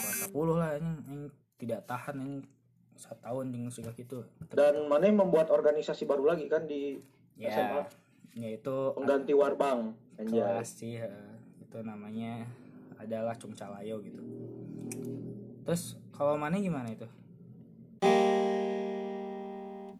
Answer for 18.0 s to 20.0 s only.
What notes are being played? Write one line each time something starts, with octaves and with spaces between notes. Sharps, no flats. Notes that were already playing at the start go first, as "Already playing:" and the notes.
G3 G#3 A#3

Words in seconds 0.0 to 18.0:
kelas 10 lah anjing. Aing tidak tahan anjing satu tahun jeung suka gitu Dan mana membuat organisasi baru lagi kan di ya SMA ya itu pengganti Warbang. Kelas sih eh, itu namanya adalah Cungcalayo gitu. Terus kalau mana gimana itu?